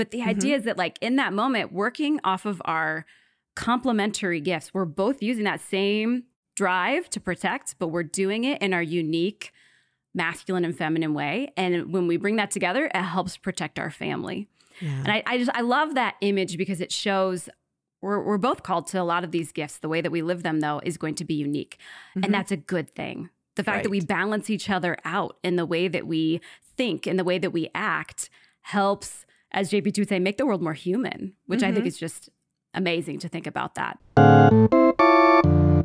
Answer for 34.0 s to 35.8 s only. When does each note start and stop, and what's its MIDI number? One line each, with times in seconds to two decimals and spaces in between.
34.17 34.49 45
34.17 34.49 50
34.17 34.49 60
34.17 34.49 68
34.17 34.49 77
34.17 34.49 78
34.51 34.66 45
34.51 34.66 57
34.72 34.90 60
34.72 34.90 64
34.72 34.90 72
34.99 35.40 64
34.99 35.40 65
34.99 35.40 73
34.99 35.40 81
34.99 35.40 85
34.99 35.40 86
35.44 35.81 41
35.44 35.81 50